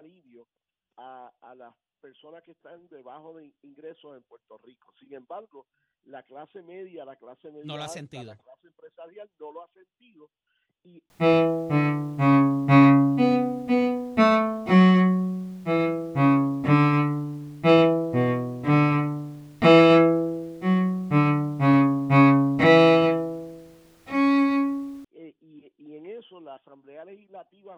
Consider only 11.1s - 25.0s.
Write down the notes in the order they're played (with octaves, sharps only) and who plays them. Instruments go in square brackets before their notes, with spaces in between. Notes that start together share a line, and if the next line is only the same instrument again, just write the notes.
[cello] E3
D3
C#3
C#3
B3
B3
A3
F#3
E3
C#3
D3
E3
B2
D3
E3
F#3
D3
C#3
C#3
E3
C#4